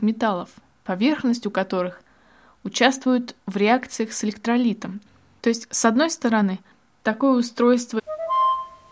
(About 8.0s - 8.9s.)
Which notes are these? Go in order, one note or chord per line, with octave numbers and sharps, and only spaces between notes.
D#5
E5
C6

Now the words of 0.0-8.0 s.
металлов, поверхность у которых участвует в реакциях с электролитом. То есть, с одной стороны, такое устройство